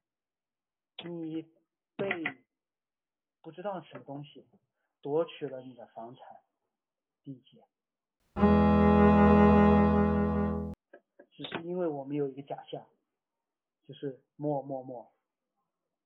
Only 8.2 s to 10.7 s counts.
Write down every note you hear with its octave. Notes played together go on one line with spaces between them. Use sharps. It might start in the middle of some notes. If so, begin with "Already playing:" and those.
E2 G#3